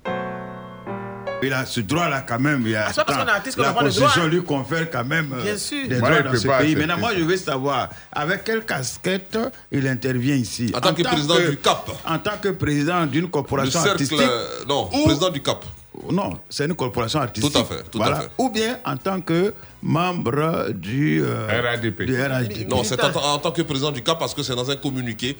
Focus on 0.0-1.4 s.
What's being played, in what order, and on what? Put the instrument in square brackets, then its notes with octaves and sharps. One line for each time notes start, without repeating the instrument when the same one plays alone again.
[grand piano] B2 F#3 A3 C5
A#2 G3
C#5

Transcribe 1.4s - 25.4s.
il a ce droit-là quand même. Il a, Ah, c'est pas parce qu'on est artiste qu'on la n'a pas le Constitution droit. lui confère quand même euh, Bien sûr. des droits dans ce pays. Maintenant, moi, je veux savoir avec quelle casquette il intervient ici. En tant que président du CAP. En tant que président d'une corporation cercle, artistique. euh, non, Ou- président du CAP. Non, c'est une corporation artistique. Tout à fait, tout à fait. Ou bien en tant que membre du, euh, RADP. du RADP. Non, c'est en, en tant que président du CAP parce que c'est dans un communiqué